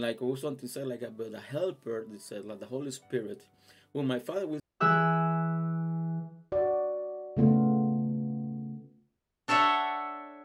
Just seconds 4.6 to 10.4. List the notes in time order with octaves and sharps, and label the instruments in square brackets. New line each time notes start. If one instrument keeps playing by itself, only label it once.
[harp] E3 G#4 E5 E6 F#6
[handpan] F#4 D5
C#3 A3 B3 F4
[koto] D4 A4 C#5 E5 F#5